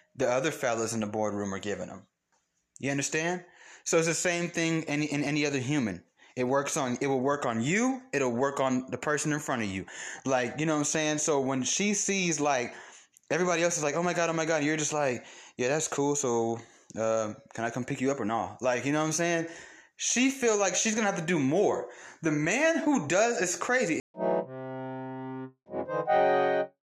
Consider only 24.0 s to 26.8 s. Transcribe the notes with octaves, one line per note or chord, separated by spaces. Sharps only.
E3 F#3 A3 D#4
C3
F#2 C3 E3 F#3 G#3
D3 E3 D#4 C5
C#3 F#3 D#5 F#5 G5